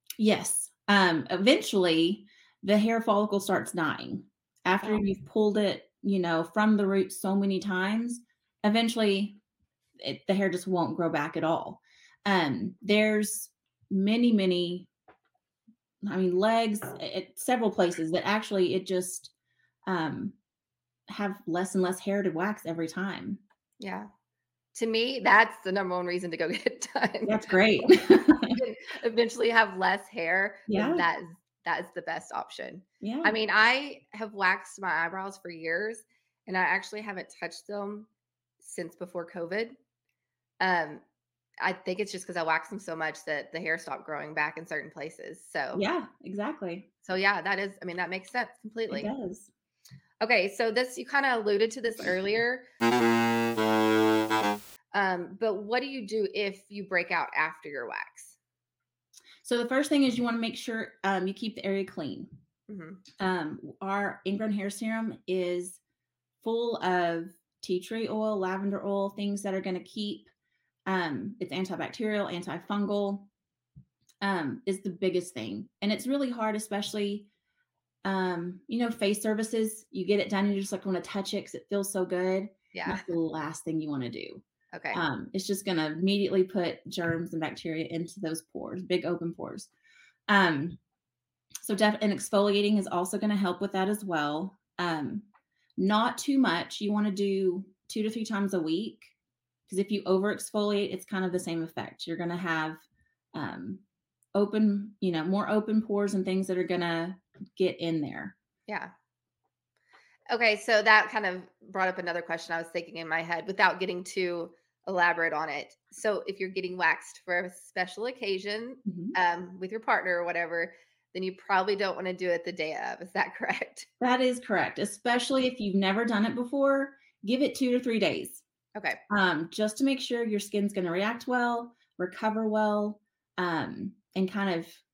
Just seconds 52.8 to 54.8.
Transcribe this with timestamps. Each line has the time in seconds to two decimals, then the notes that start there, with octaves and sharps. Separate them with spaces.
52.81 A#2
52.91 B2
53.00 A#2
53.55 A2
54.30 A2
54.41 G#2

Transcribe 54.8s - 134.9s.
Um, but what do you do if you break out after your wax? So the first thing is you want to make sure um, you keep the area clean. Mhm. Um, our ingrown hair serum is full of tea tree oil, lavender oil, things that are going to keep. Um, it's antibacterial, antifungal. Um, is the biggest thing, and it's really hard, especially. Um, you know, face services. You get it done, and you just like want to touch it because it feels so good. Yeah. That's the last thing you want to do. Okay. Um, it's just going to immediately put germs and bacteria into those pores, big open pores. Um, so, def- and exfoliating is also going to help with that as well. Um, not too much. You want to do two to three times a week because if you over exfoliate, it's kind of the same effect. You're going to have um, open, you know, more open pores and things that are going to get in there. Yeah. Okay, so that kind of brought up another question I was thinking in my head without getting too elaborate on it. So if you're getting waxed for a special occasion Mhm. um, with your partner or whatever, then you probably don't want to do it the day of. Is that correct? That is correct, especially if you've never done it before. Give it two to three days. Okay. um, just to make sure your skin's going to react well, recover well, um, and kind of